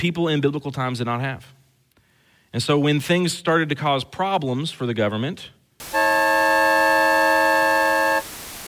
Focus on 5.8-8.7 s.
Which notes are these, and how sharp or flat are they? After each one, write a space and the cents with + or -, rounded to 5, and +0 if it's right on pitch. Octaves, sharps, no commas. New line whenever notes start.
D#4 +45 C#5 -25 A5 +0